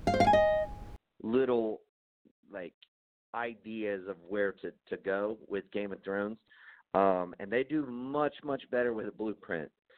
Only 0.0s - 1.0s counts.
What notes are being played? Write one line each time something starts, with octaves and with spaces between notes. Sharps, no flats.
F5
C5
F5
G#5
D#5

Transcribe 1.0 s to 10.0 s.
little like ideas of where to to go with Game of Thrones. Um, and they do much much better with a blueprint.